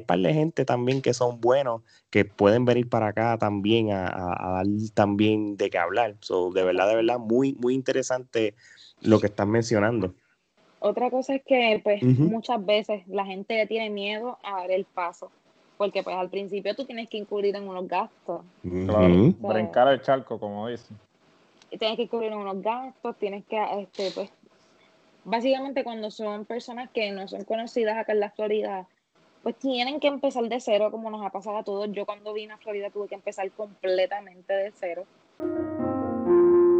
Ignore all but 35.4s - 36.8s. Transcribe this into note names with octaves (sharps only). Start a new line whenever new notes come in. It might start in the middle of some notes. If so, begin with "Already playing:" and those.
Already playing: D#4 F4
D#4
C4
A#3
F3
F3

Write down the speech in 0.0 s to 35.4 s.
par de gente también que son buenos, que pueden venir para acá también a, dar también de qué hablar. So, de verdad, de verdad, muy, muy interesante lo que están mencionando. Otra cosa es que, pues, muchas veces la gente tiene miedo a dar el paso porque pues al principio tú tienes que incurrir en unos gastos. Claro, brincar el charco, como dicen. Tienes que incurrir en unos gastos, tienes que, este, pues, básicamente cuando son personas que no son conocidas acá en la Florida, pues tienen que empezar de cero, como nos ha pasado a todos. Yo cuando vine a Florida tuve que empezar completamente de cero.